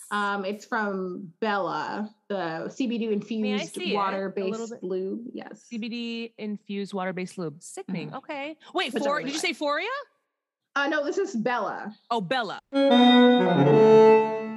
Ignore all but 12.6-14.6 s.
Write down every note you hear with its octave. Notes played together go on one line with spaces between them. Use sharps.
C#4
B3
F#3
F3
C#3
D3
A3